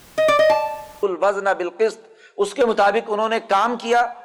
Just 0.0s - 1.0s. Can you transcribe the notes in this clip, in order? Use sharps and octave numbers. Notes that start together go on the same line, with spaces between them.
D#5
D5
D#5
A5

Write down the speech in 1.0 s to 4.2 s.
الوزن بالقسط، اس کے مطابق انہوں نے کام کیا،